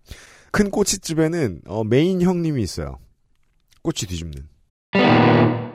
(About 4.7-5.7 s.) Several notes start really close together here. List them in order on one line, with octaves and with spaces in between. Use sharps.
G3 B3 D#3 A#2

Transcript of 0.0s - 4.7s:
큰 꼬치집에는 어, 메인 형님이 있어요. 꼬치 뒤집는.